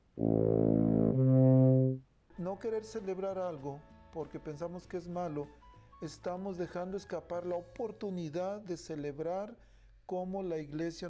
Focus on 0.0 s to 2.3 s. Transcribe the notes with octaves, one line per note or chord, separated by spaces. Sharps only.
A1
C3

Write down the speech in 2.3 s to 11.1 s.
no querer celebrar algo porque pensamos que es malo, estamos dejando escapar la oportunidad de celebrar como la iglesia